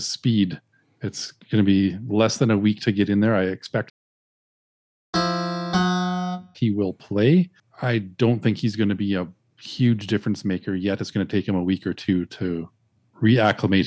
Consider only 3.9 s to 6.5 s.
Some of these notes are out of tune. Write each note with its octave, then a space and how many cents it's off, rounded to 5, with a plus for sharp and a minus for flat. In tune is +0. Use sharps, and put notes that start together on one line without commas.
F3 -5 E4 +0
F#3 -45 F#5 +0